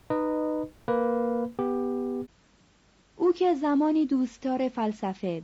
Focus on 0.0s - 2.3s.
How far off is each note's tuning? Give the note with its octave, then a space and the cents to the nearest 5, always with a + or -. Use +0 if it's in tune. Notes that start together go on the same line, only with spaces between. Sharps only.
D#4 -20 B4 +0 D#5 -15
A#3 +5 B4 +0
B3 +0 G4 +15